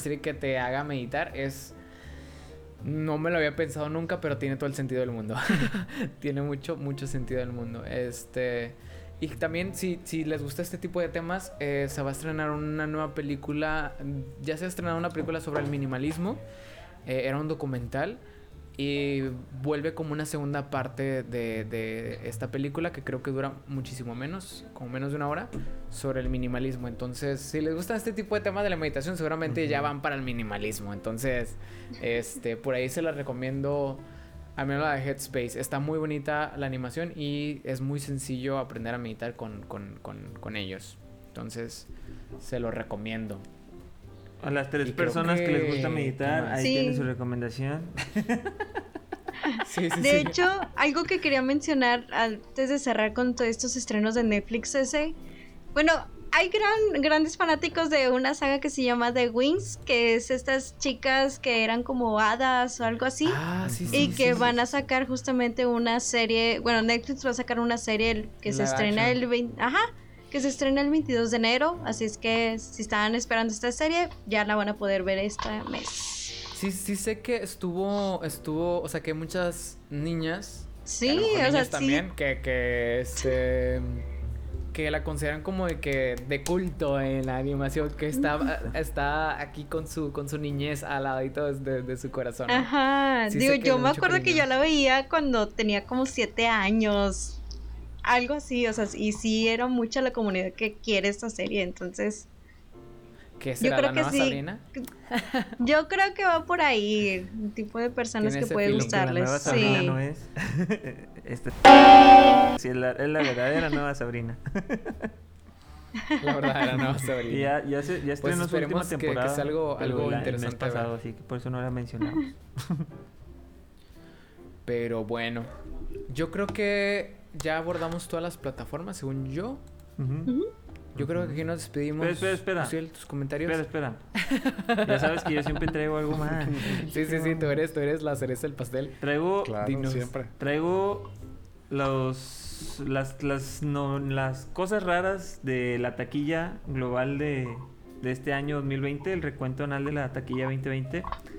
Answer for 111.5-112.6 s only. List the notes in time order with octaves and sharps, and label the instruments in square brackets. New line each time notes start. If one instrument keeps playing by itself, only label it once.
[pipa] F#3 C#4 [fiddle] B3 D4 [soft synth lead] G5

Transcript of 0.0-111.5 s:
serie que te haga meditar es no me lo había pensado nunca, pero tiene todo el sentido del mundo. tiene mucho mucho sentido del mundo. Este y también, si, si les gusta este tipo de temas, eh, se va a estrenar una nueva película. Ya se ha estrenado una película sobre el minimalismo. Eh, era un documental. Y vuelve como una segunda parte de, esta película que creo que dura muchísimo menos, como menos de una hora, sobre el minimalismo. Entonces, si les gusta este tipo de temas de la meditación, seguramente ya van para el minimalismo. Entonces, este, por ahí se la recomiendo. A mí la de Headspace. Está muy bonita la animación y es muy sencillo aprender a meditar con, con ellos. Entonces, se lo recomiendo. A las tres personas que... les gusta meditar, ahí tienen su recomendación. de hecho, algo que quería mencionar antes de cerrar con todos estos estrenos de Netflix ese, bueno, hay gran, grandes fanáticos de una saga que se llama The Wings, que es estas chicas que eran como hadas o algo así. Ah, y que van a sacar justamente una serie, bueno, Netflix va a sacar una serie que se estrena el 20, ajá, que se estrena el 22 de enero, así es que si estaban esperando esta serie, ya la van a poder ver este mes. Sí, sí sé que estuvo, estuvo, o sea, que muchas niñas, sí, o sea, también, que, que este, que la consideran como de que de culto en la animación, que está, está aquí con su, con su niñez al ladito de, de su corazón. Ajá, digo, yo me acuerdo que yo la veía cuando tenía como siete años algo así, o sea, y sí era mucha la comunidad que quiere esta serie, entonces... ¿Qué será yo creo la nueva Sabrina? Yo creo que va por ahí, un tipo de personas que puede gustarles. La nueva Sabrina no es. Esta